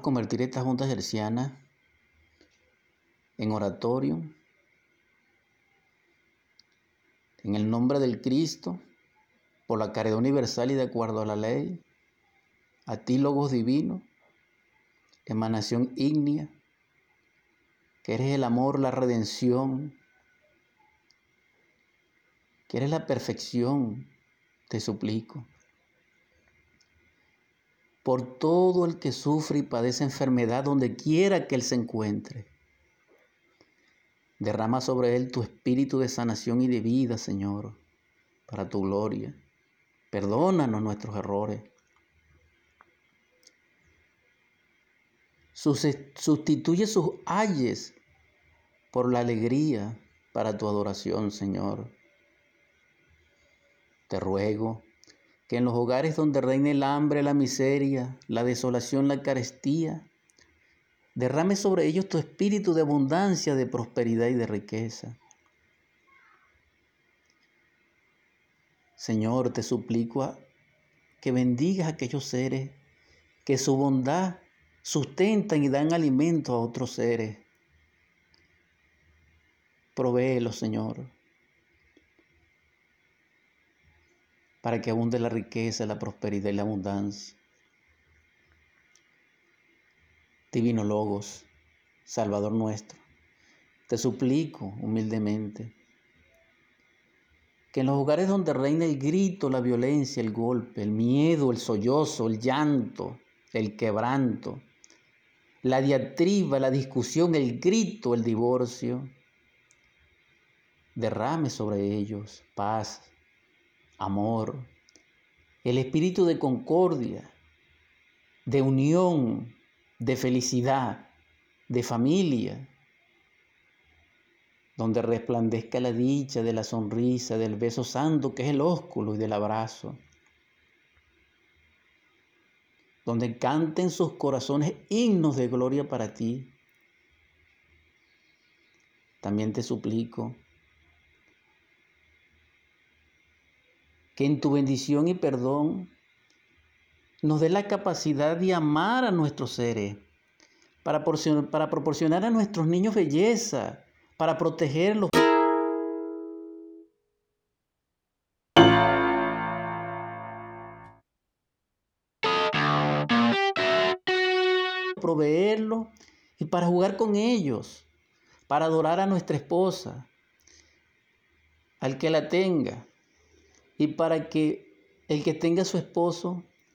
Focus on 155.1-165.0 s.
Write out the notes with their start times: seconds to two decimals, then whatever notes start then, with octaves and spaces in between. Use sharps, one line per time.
155.13 E4 G#4 A#4 E5
158.56 A1 F4 F#7
162.24 A4 D#5
162.55 D2
163.11 A#2
163.32 G4
163.57 F#4 E5
164.08 F#4